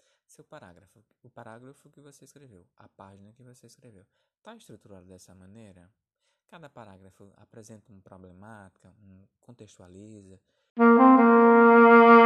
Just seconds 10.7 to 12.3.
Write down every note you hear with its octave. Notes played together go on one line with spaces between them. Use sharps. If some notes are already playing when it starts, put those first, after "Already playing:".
A#3
C4
A#3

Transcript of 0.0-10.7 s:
Seu parágrafo, o parágrafo que você escreveu, a página que você escreveu, está estruturado dessa maneira? Cada parágrafo apresenta uma problemática, um, contextualiza,